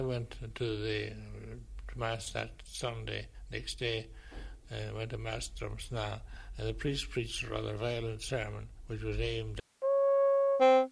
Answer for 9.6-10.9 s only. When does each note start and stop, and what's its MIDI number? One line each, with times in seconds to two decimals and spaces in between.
9.83 10.57 73
10.61 10.80 60